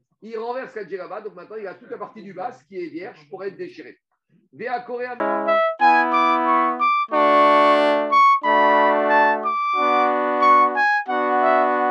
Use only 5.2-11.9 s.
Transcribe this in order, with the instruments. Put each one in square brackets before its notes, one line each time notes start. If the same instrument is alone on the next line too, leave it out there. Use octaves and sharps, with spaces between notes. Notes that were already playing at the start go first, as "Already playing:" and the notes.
Already playing: [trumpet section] G#3 C#4 E4
E5
B3 E4 G#5
D6
C#6
D6
A3 D4 F#4 C#6
C#6
A3 D4 F#4 B5
A5
D6
B3 D4 F#4
C#6
G#5
B3 D4 F#4 F#5
E5